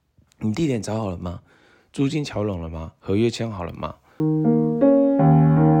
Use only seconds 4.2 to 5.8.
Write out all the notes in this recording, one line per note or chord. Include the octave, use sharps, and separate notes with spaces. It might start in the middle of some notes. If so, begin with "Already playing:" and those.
Already playing: D#3
A#3
C#4
D#2
D#3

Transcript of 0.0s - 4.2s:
你地点找好了吗？租金乔拢了吗？合约签好了吗？